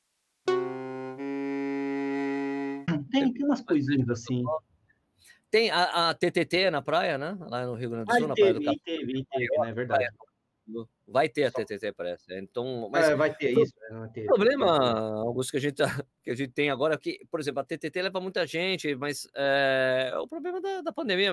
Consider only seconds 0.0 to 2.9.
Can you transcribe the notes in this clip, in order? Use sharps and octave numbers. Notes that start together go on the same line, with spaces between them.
C3 F#4
C#3